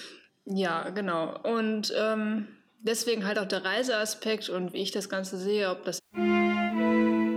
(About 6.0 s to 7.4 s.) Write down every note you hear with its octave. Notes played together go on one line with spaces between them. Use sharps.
G#3 F4
A3 E4 B4